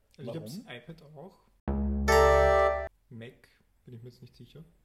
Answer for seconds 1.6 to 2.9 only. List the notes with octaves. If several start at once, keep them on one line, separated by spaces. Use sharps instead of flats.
C#2
G4 A4 D5 E5 A#5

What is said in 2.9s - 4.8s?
Mac bin ich mir jetzt nicht sicher.